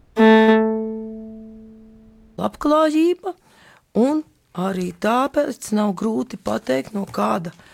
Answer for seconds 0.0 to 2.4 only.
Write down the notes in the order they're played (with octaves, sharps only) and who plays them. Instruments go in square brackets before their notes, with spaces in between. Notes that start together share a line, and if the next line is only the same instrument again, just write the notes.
[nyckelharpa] A3